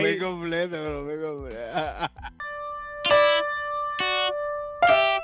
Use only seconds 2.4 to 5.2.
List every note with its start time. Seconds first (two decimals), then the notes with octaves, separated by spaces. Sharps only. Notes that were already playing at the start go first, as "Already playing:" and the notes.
Already playing: D5
3.06 F4
3.11 E4 D5
4.00 F#4
4.82 F5
4.89 G4 E5